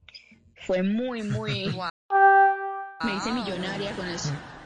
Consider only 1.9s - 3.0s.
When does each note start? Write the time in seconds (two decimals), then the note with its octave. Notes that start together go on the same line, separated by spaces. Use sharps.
2.12 G4